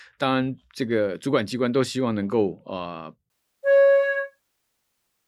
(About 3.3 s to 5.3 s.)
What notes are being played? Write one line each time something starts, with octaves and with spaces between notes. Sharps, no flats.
C#5